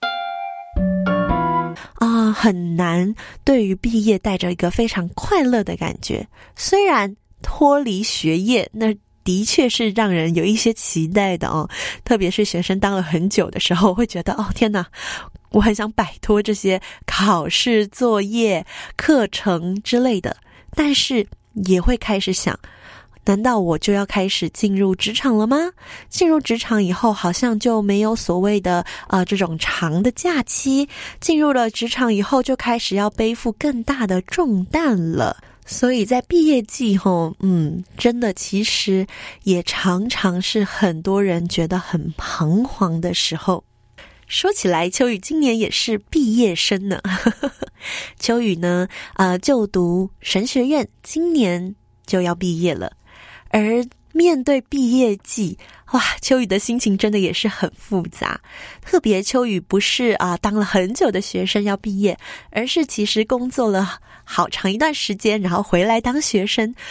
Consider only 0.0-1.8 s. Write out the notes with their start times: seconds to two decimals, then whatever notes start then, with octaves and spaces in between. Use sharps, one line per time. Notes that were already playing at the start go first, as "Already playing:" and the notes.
0.03 F5 G5
0.76 F#3 D5
1.06 A#1 D5 C#6 F6
1.29 E3 B3 E4 F4 B5